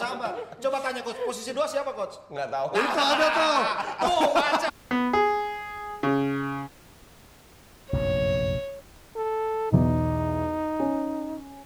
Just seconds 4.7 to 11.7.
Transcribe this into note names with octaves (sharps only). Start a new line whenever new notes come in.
B3
G#4
C#3
F1 A#1 F#2 C#5
A4
B1 E2 D#4
C#4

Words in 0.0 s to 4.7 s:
sabar. Coba tanya coach, posisi 2 siapa coach? Nggak tahu. Itu ada tuh. Tuh, baca